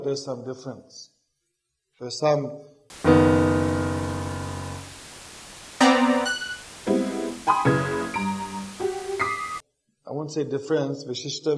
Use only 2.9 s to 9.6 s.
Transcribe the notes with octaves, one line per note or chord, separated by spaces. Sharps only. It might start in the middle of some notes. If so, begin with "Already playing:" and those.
F#1 D#3 B3
B3 C4 D5 A#5
F#6
G3 G#3 B3 C4 E4
G5 G#5 B5 C6 D#6
F#1 C#3 E4 B4 G#6
G2 A#5 D7
F#4 G4
D6 D#6 B6 C7